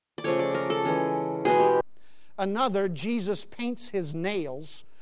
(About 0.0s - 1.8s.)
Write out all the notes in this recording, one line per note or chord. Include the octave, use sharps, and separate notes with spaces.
D5
C#3 F3 A3 C#5
D5
A#4
A4
E3 G#3 C#4
B2 G#3 B3 G#4
G4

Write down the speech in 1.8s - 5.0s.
Another, Jesus paints his nails,